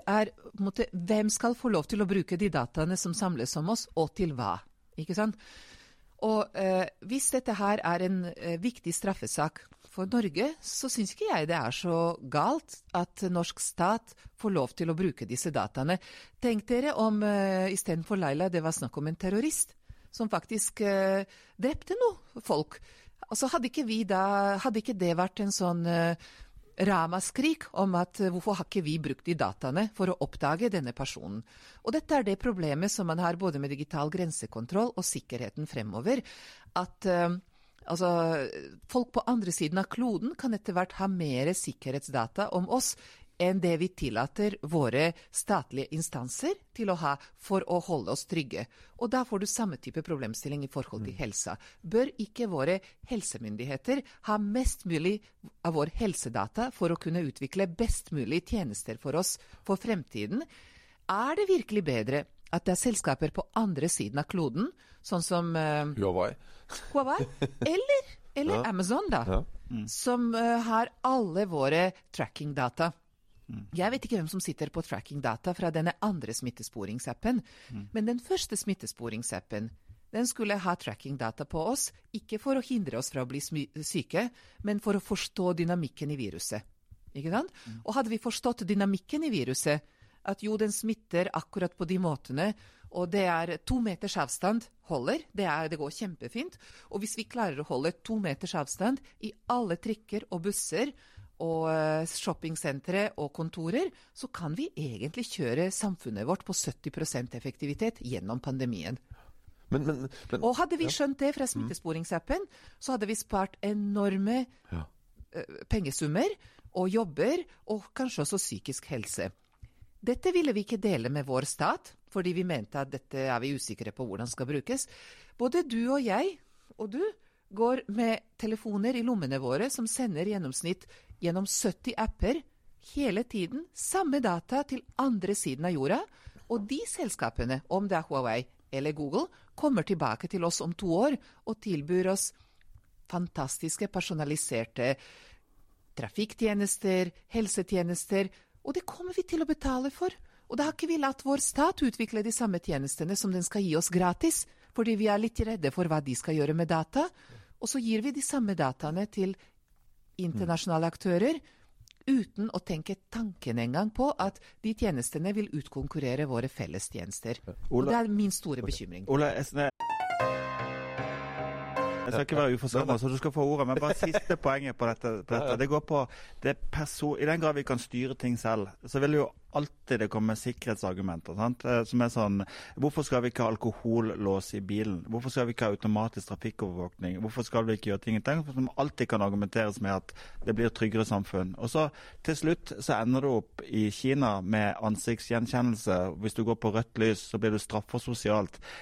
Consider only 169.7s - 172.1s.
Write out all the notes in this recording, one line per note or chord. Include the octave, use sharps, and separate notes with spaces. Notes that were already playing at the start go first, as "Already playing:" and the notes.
A#5
A5
F#5
F5
C2 C5 D#5
C2
C#2
C#2
F#2 C5